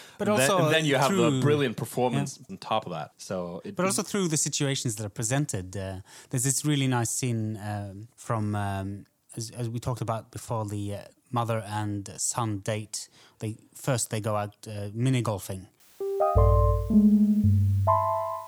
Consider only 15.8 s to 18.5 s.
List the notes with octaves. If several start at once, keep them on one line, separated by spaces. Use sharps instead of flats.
G4
D#5 F5 G5 D#6
A#1 G2 A4 D5 C6
G#3 A3
G2
E5 A5 B5 C6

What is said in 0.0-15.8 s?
But and then, also and then you have the through- brilliant performance on top of that so it, But also through the situations that are presented. Uh, there's this really nice scene um, from, um, as, as we talked about before, the uh, mother and son date. They first they go out uh, mini golfing.